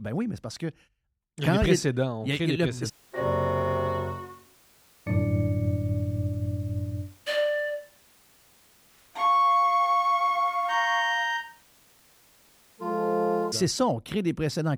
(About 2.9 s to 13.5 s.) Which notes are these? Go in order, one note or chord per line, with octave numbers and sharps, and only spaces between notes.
F#1 C3 F#4 D5 A#6
G1 F#2 A2 D4 D5 C#7
D5
F5 C#6
A#5 G6
F3 G#3 F4 A4